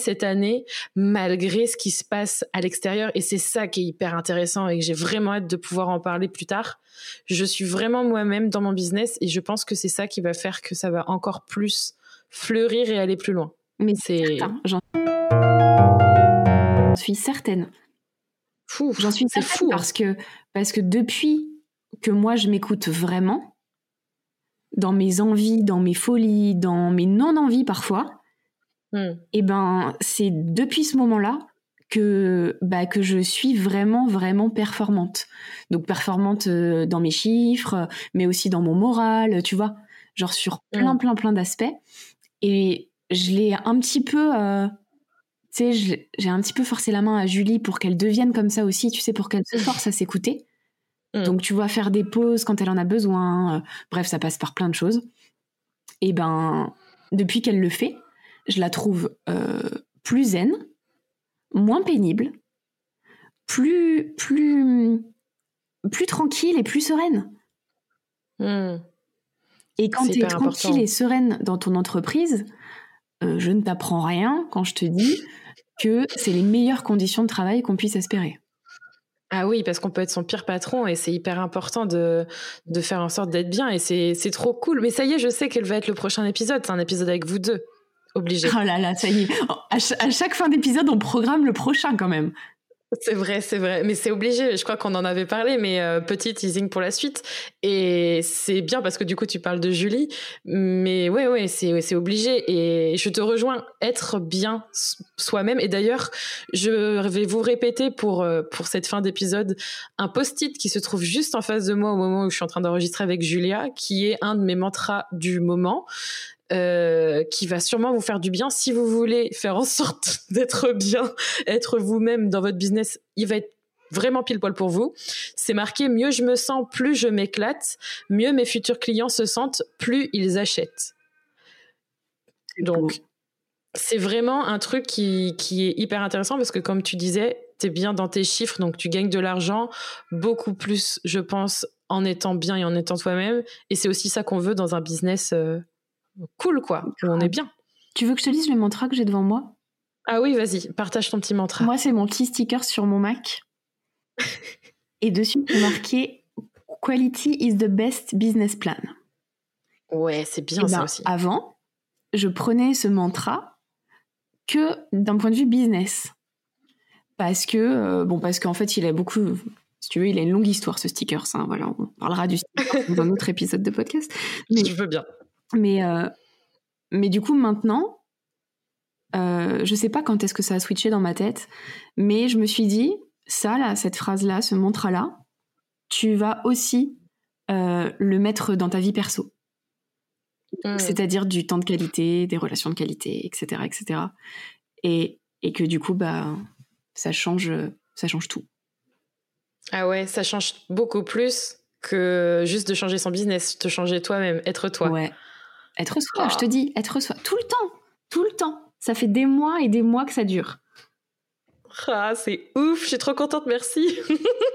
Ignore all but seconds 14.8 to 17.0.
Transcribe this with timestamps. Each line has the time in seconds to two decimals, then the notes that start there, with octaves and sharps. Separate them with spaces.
14.94 E4
15.06 E5
15.30 A#2
15.42 F5
15.59 G#5
15.77 G2
16.00 F5
16.15 F#4
16.45 F#2
16.77 B2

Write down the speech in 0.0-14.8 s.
cette année malgré ce qui se passe à l'extérieur et c'est ça qui est hyper intéressant et que j'ai vraiment hâte de pouvoir en parler plus tard je suis vraiment moi-même dans mon business et je pense que c'est ça qui va faire que ça va encore plus fleurir et aller plus loin. Mais c'est j'en